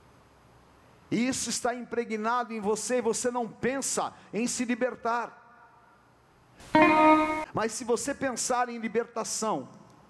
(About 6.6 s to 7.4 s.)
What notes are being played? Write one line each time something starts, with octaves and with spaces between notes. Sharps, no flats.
D#4
F4
D#4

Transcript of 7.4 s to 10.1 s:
Mas se você pensar em libertação,